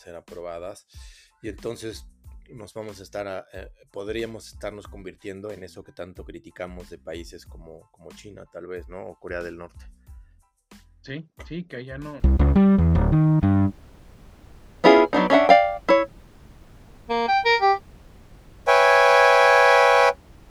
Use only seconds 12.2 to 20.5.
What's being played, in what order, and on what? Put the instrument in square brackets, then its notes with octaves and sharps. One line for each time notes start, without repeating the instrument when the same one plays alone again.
[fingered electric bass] C2
C#2
G3
E2
D1
D#3
G2
[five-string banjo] B3 C#4 E4 F4 G#4
F#3 B3 D4 D#4
C#4 D4 E5 F#5
D5 F5 G5
E4 C#5
[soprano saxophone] A#3
G5
A#4
G4
[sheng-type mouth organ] B4 C#5 E5 G5 G#5